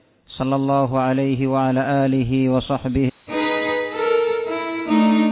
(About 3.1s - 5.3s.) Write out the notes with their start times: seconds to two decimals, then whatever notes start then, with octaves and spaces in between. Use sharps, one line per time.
3.30 D#4 G#4 B4
3.94 A4 A#4
4.47 E4
4.89 A3 D4 D#4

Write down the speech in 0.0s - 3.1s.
صلى الله عليه وعلى آله وصحبه